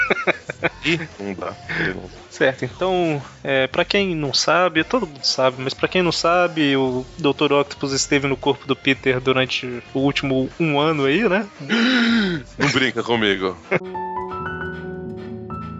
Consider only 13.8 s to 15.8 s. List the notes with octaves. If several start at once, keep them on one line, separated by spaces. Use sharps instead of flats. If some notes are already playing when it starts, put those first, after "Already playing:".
Already playing: F#3
F#3 A5
F#3 B5
E6
E2
F#6
F#3 F#6
F#3
A2
A2
E2 E6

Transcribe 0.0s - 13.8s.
Ih, não dá. Certo, então, é, para quem não sabe, todo mundo sabe, mas para quem não sabe, o Dr. Octopus esteve no corpo do Peter durante o último um ano aí, né? Não brinca comigo.